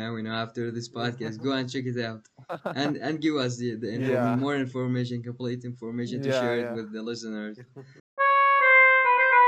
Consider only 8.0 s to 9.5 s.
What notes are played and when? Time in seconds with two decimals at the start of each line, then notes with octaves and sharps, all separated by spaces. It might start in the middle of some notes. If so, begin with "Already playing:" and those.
8.19 C#5
8.62 C5
9.05 B4
9.18 C5
9.32 B4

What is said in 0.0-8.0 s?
now you know after this podcast go and check it out and and give us the, the Yeah. more information complete information to share it with the listeners